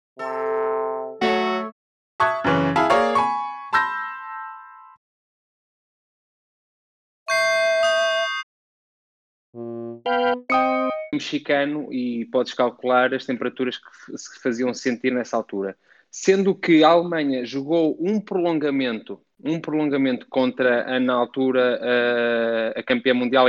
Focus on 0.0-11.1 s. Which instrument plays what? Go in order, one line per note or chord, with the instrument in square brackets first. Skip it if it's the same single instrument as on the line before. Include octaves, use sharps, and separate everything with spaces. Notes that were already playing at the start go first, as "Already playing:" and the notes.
[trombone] C3 [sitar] A4
[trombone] F#3 [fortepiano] A3 [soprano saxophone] F#4 [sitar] A4 C#5 E5
[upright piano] E5 A5 C#6 D#6 F#6 G#6
F#2 C#3 E3 C#4
E4 G#4 F5 G#5 A5
A#3 G#4 A#4 C#5 D5 F5
G#5 B5 C#6
A5 B5 C6 E6 G6 A#6
[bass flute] E5 [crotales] C#6 G6 C7
[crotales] D#6 G6
[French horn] A#2
[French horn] B3 [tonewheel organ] B4 F5 G5
[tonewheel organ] C4 [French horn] D#5 [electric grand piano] G5 D#6 C#7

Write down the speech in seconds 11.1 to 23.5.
mexicano e podes calcular as temperaturas que se faziam sentir nessa altura sendo que a Alemanha jogou um prolongamento, um prolongamento contra a, na altura a, a campeã mundial